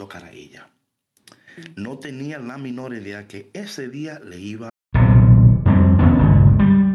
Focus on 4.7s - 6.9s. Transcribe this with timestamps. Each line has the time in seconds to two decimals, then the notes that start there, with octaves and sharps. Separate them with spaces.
4.94 D#1 B1 C3
5.66 F2 G3 G#3 C4
5.99 F1 D#3 B3 C#4
6.18 D1 G1 C#2 A#2
6.59 G3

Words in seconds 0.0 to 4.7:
tocar a ella. No tenía la menor idea que ese día le iba